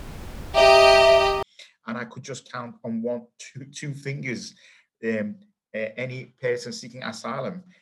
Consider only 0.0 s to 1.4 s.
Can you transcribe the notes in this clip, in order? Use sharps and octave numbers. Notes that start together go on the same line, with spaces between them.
G4 D#5 E5 A#5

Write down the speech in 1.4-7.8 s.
and I could just count on one, two, two fingers um, uh, any person seeking asylum